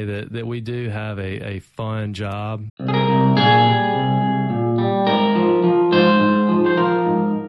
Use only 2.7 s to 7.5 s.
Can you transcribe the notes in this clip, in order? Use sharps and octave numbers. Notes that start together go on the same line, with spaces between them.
C2
G#4
A#4
C2
A#2 G#4
G3
C2
C2
A#2
G3
G#2 A#4
F3
F3
G#2 C5
G#2
F3
C5
F3 A#4
G#2